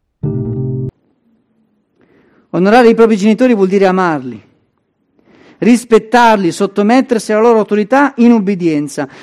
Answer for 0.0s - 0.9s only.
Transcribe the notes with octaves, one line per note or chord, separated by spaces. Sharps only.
A#1 A2 D3 A3 D#4 G4
C3
A#2
C3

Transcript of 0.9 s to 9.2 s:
Onorare i propri genitori vuol dire amarli, rispettarli, sottomettersi alla loro autorità in ubbidienza.